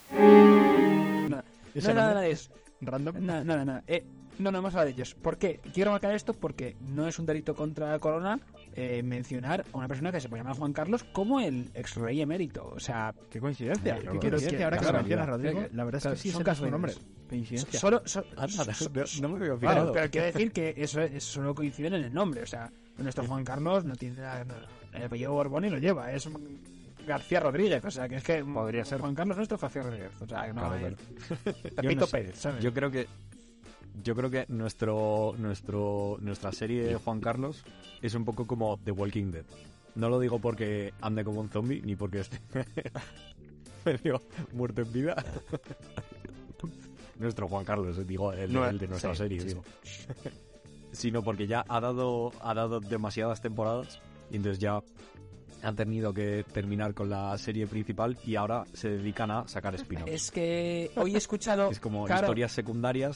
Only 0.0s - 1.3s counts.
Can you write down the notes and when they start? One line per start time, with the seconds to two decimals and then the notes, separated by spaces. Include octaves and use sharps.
0.11 G#3 C#4 D4 G4 G#4
0.77 D#3 G3 D#4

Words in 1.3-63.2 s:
nada. ¿Ese No, nada, nada de eso. Random. Nada, nada, nada. Eh, no, no vamos a hablar de ellos. ¿Por qué? Quiero marcar esto porque no es un delito contra la corona eh, mencionar a una persona que se puede llamar Juan Carlos como el ex rey emérito. O sea, Qué coincidencia. Eh, Qué coincidencia. Ahora que lo mencionas. Rodrigo, la verdad es que sí, son casos es su nombre. reales. Coincidencia. solo, so- no, so- no me había Claro, fijado. pero quiero decir que eso, eso solo coincide en el nombre. O sea, nuestro Juan Carlos no tiene nada. no, el apellido Borbón y lo lleva. Es García Rodríguez. O sea, que es que. Podría ser. Juan Carlos nuestro García Rodríguez. O sea, que no. Claro. Pepito no sé. Pérez, ¿sabes? Yo creo que yo creo que nuestro nuestro nuestra serie de Juan Carlos es un poco como The Walking Dead. No lo digo porque ande como un zombie ni porque esté medio muerto en vida. nuestro Juan Carlos, digo, el, No, el de nuestra sí, serie, sí. digo. Sino porque ya ha dado ha dado demasiadas temporadas y entonces ya han tenido que terminar con la serie principal y ahora se dedican a sacar spin-offs. Es que hoy he escuchado. Es como claro, historias secundarias